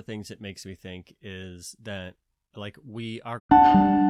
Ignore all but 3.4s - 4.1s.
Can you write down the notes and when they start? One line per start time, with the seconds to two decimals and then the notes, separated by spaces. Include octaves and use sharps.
3.51 D4 F#5 A5
3.74 G3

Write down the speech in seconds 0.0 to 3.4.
things that makes me think is that like we our